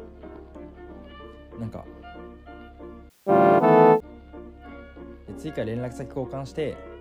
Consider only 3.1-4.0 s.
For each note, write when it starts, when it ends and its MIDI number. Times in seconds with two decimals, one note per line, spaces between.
3.28 3.59 33
3.28 3.59 38
3.28 3.59 55
3.28 3.59 57
3.28 3.59 65
3.61 3.92 51
3.61 3.92 52
3.61 3.92 57
3.61 3.92 59
3.61 3.92 69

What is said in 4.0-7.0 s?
で次から連絡先交換して